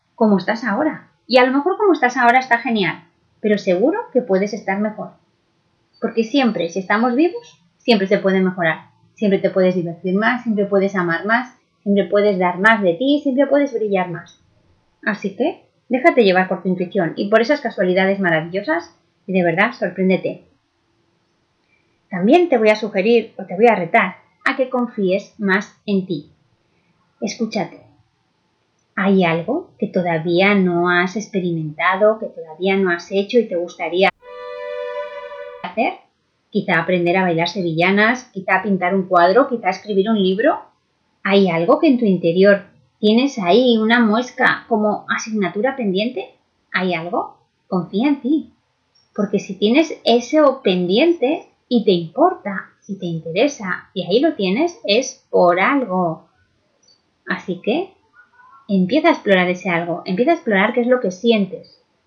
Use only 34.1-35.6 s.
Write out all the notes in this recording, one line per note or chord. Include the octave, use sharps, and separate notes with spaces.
B4 D5